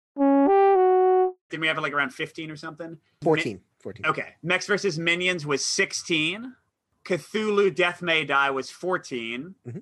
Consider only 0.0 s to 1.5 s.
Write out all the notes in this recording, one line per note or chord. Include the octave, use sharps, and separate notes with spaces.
C#4
G4
F#4